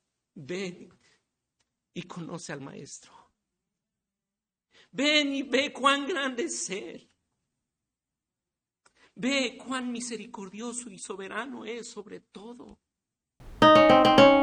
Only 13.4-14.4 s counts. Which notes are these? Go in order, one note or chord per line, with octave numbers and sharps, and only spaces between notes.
D#4
C#4
C4
C4
C#4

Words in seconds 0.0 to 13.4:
ven y conoce al Maestro. Ven y ve cuán grande es Él. Ve cuán misericordioso y soberano es sobre todo.